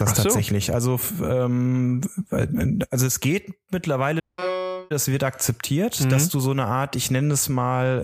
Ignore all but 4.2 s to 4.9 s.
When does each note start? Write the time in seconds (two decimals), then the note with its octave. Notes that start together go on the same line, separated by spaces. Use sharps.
4.38 F#3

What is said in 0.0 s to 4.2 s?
das so. tatsächlich. Also ähm, also es geht mittlerweile,